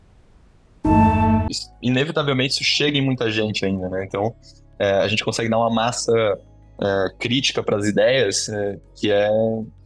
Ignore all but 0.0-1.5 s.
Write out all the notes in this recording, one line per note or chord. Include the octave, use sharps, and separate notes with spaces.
G1 E2 G2 A3 D#4 A5